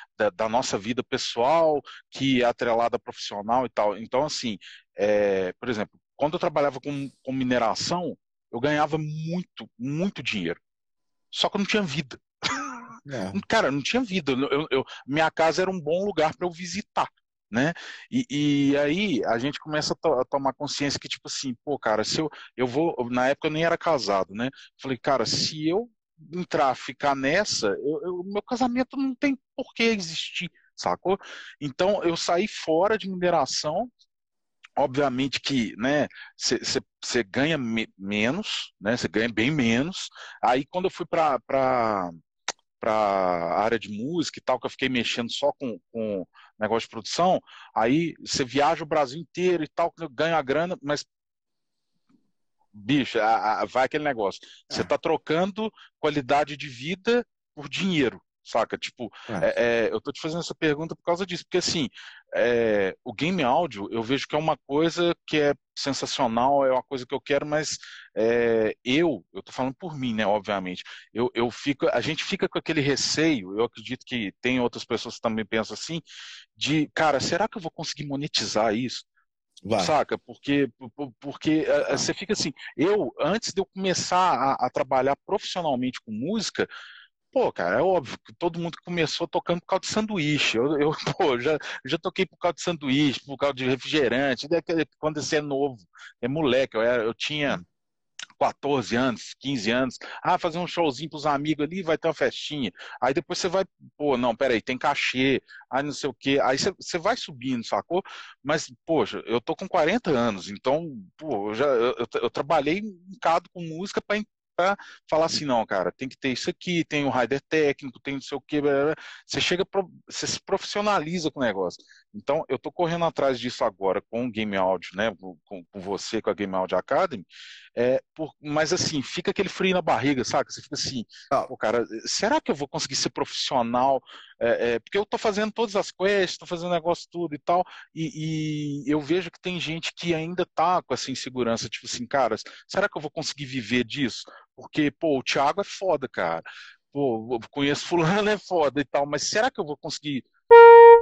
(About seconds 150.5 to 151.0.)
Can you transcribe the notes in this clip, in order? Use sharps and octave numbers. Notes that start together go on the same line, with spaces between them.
A#4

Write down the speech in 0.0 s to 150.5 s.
da, da, nossa vida pessoal que é atrelada profissional e tal. Então, assim, é, por exemplo, quando eu trabalhava com, com mineração, eu ganhava muito, muito dinheiro. Só que eu não tinha vida. É. Cara, não tinha vida. Eu, eu, minha casa era um bom lugar para eu visitar. Né? E, e, aí a gente começa a, to a, tomar consciência que, tipo assim, pô, cara, se eu, eu vou. Na época eu nem era casado, né? Falei, cara, se eu entrar, ficar nessa, eu, eu, meu casamento não tem por que existir, sacou? Então eu saí fora de mineração, obviamente que né você ganha me, menos né? Você ganha bem menos. Aí quando eu fui para para a área de música e tal que eu fiquei mexendo só com, com negócio de produção aí você viaja o Brasil inteiro e tal ganha a grana mas bicho a, a, vai aquele negócio. Você está é. trocando qualidade de vida por dinheiro, saca? Tipo, é. É, eu tô te fazendo essa pergunta por causa disso, porque assim, é, o game áudio eu vejo que é uma coisa que é sensacional, é uma coisa que eu quero, mas é, eu, eu tô falando por mim, né, obviamente, eu, eu fico, a gente fica com aquele receio, eu acredito que tem outras pessoas que também pensam assim, de, cara, será que eu vou conseguir monetizar isso? Vai. Saca? Porque, porque ah. você fica assim, eu, antes de eu começar a, a trabalhar profissionalmente com música, Pô, cara, é óbvio que todo mundo começou tocando por causa de sanduíche. Eu, eu pô, já, já toquei por causa de sanduíche, por causa de refrigerante, quando você é novo, é moleque. Eu, era, eu tinha 14 anos, 15 anos. Ah, fazer um showzinho pros amigos ali, vai ter uma festinha. Aí depois você vai, pô, não, peraí, tem cachê, aí não sei o quê. Aí você, você vai subindo, sacou? Mas, poxa, eu tô com 40 anos, então, pô, eu já eu, eu, trabalhei um bocado com música para para falar assim, não, cara, tem que ter isso aqui, tem o um rider técnico, tem não sei o que, você chega, você se profissionaliza com o negócio. Então, eu tô correndo atrás disso agora com o Game Audio, né, com, com você, com a Game Audio Academy, é, por, mas assim, fica aquele frio na barriga, sabe? Você fica assim, ah. pô, cara, será que eu vou conseguir ser profissional? É, é, porque eu tô fazendo todas as quests, tô fazendo negócio tudo e tal, e, e, eu vejo que tem gente que ainda tá com essa insegurança, tipo assim, cara, será que eu vou conseguir viver disso? Porque, pô, o Thiago é foda, cara. Pô, conheço fulano é foda e tal, mas será que eu vou conseguir,